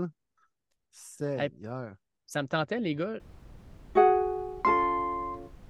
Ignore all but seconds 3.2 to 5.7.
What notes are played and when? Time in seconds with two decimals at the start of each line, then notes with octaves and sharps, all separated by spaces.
3.95 F#4 G#4 F#5
4.65 C#4 F4 A4 C6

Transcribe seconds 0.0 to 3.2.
Là. Seigneur. Ça me tentait, les gars.